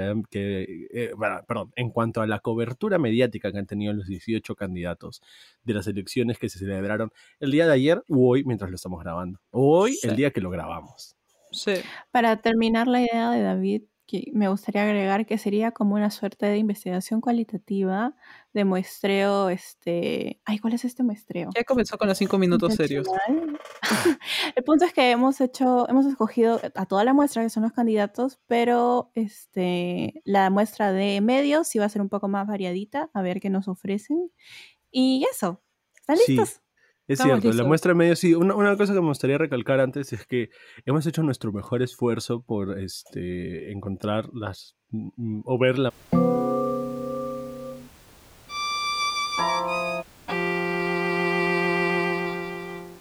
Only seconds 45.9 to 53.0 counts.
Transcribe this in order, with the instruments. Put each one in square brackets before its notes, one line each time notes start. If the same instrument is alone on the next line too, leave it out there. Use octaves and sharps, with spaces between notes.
[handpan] C#3 B3 [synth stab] F3 [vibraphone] C5 D6
[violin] D6
[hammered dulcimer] F3 E4 A#5
[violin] D#6
[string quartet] F3 G4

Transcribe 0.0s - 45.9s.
han- que eh, bueno, perdón, en cuanto a la cobertura mediática que han tenido los 18 candidatos de las elecciones que se celebraron el día de ayer o hoy mientras lo estamos grabando. Hoy, Sí. el día que lo grabamos. Sí. Para terminar la idea de David, que me gustaría agregar que sería como una suerte de investigación cualitativa de muestreo, este... Ay, ¿cuál es este muestreo? Ya comenzó con los cinco minutos serios. El punto es que hemos hecho, hemos escogido a toda la muestra que son los candidatos, pero este, la muestra de medios sí va a ser un poco más variadita, a ver qué nos ofrecen. Y eso, ¿están Sí. Es Estamos cierto, la muestra de medio, sí. Una, una cosa que me gustaría recalcar antes es que hemos hecho nuestro mejor esfuerzo por este, encontrar las mm, o ver la